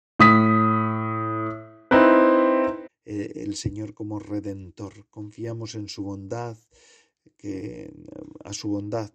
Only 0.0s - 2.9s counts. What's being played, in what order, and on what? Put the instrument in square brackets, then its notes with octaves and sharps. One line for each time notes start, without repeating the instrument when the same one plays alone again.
[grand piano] A2 D#6 B6
C4 D#4 E4 B4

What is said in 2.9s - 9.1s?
eh, el Señor como redentor. Confiamos en su bondad, que a su bondad